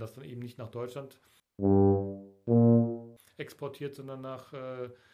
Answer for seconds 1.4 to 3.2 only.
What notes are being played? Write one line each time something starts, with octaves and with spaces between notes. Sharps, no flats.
G2
A#2